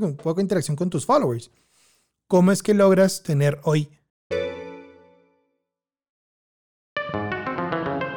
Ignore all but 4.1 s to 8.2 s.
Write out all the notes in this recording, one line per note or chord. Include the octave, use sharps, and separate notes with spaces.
F2 C#4 A4 B4 D6
D5
G#2
F#4
C4
F3
E3
C#3
C5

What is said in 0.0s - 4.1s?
Con poca interacción con tus followers. ¿Cómo es que logras tener hoy